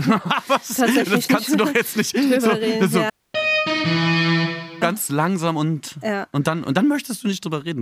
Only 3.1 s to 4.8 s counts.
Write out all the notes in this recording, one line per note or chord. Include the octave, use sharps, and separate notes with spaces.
D#5
D#4
E3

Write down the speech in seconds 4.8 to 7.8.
ganz langsam und, ja. und, dann, und dann möchtest du nicht drüber reden.